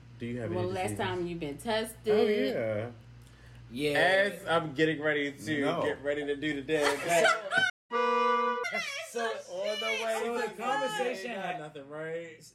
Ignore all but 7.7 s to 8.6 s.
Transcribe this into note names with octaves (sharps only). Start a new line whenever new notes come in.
A#3 B4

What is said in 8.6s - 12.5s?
so On the way So the conversation Ain't had- nothing, right?